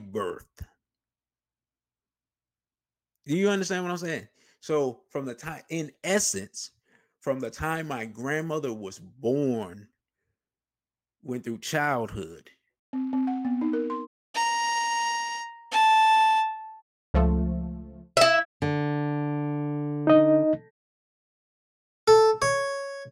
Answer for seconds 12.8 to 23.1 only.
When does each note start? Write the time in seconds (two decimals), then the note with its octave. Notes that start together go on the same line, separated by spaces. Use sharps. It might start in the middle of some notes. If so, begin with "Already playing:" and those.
12.93 C4
13.13 C4
13.27 F#5
13.45 B3
13.61 D#4
13.73 A#4
13.90 C6
14.35 A#5
15.71 A5
17.14 C#2 F3 A3
18.17 E4 E5
18.62 D3
20.07 D#4 D#5
22.08 A4
22.42 C#5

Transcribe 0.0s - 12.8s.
birth. Do you understand what I'm saying? So, from the time, in essence, from the time my grandmother was born, went through childhood,